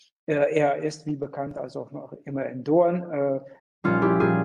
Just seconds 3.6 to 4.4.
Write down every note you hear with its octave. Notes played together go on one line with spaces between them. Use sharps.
A#1 A#2 G3 C#4 F4
E4 G4
A#2 G3 F4 G#4